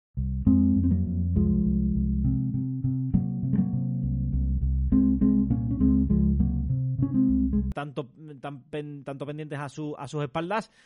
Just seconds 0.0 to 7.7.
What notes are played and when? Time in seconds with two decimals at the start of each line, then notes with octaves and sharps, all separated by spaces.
0.17 C2
0.46 F2 G#3 C4
0.76 F2
0.84 C4
0.91 F#3 A#3
1.06 F2
1.36 C2 F3 G#3
1.65 C2
1.95 C2
2.25 C3
2.54 C3
2.84 C3
3.14 C3 F#3 A#3
3.43 C3
3.53 G#3
3.58 F#3 A#3
3.73 C3
4.03 C2
4.33 C2
4.61 C2
4.91 C2 G#3 C4
5.21 C2 G#3 C4
5.50 A#2 A#3 C#4
5.71 C#4
5.80 C#2 G#3 C4
6.10 C#2 F3 G#3
6.40 C3 F#3 A#3
6.69 C3
6.98 C3 C#4
7.14 G#3 C4
7.29 C2
7.53 G#3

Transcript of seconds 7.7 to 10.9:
tanto, tan, pen, tanto pendientes a, su, a sus espaldas